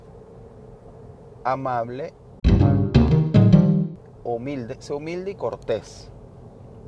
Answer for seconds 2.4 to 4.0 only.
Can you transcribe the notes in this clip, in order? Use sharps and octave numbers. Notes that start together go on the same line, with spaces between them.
A1 E2 G2
G2 A#2 C#3
D2 C3 A#3
D#3
A2 D3 F#3 G#3
D#3 F3 G3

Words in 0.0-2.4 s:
amable,